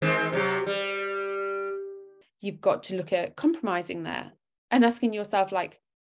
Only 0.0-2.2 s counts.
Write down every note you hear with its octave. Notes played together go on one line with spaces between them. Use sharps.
D#3 G#3 C4
C3 F#3 G4
G3